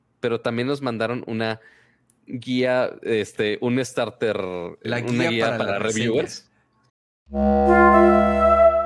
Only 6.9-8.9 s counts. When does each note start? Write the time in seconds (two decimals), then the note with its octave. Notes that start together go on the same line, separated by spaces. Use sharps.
7.29 C#2
7.67 F4
7.92 E5